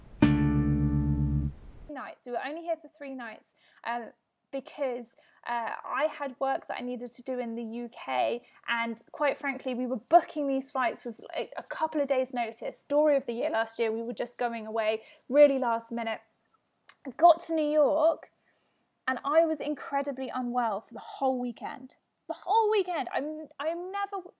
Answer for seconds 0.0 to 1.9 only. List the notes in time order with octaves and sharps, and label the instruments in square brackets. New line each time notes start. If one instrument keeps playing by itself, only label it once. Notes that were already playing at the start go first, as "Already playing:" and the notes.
[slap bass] C#2 D3 A3 D4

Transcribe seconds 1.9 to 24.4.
nights. We were only here for three nights. Um, because uh, I had work that I needed to do in the UK, and quite frankly, we were booking these flights with a, a couple of days' notice. Story of the year last year, we were just going away really last minute. Got to New York, and I was incredibly unwell for the whole weekend. The whole weekend, I'm I'm never